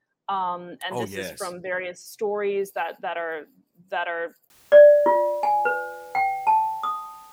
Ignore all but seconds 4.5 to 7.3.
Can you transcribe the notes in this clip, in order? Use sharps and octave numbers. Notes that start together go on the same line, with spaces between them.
D5
F4
G#5
B4
G5
A5
D#6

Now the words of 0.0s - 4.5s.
um, and oh, this yes. is from various stories that that are that are